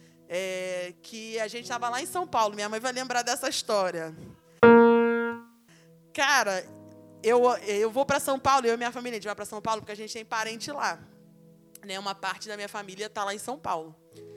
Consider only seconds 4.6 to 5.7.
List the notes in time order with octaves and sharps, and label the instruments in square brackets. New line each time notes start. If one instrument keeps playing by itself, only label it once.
[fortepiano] A#3